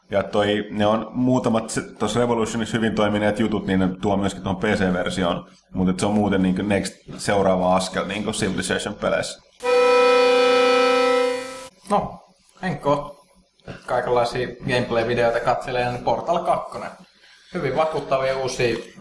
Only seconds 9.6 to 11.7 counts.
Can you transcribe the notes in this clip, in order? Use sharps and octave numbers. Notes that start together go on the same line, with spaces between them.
C4 B4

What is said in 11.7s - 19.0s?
No, Henkko, kaikenlaisia gameplay-videoita katselee, niin Portal 2. Hyvin vakuuttavia uusia